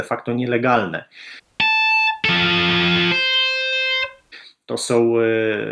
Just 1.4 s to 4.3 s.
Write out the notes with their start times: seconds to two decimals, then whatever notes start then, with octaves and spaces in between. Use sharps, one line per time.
1.61 A5
2.25 F3 A4
3.11 C5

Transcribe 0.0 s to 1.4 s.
facto nielegalne.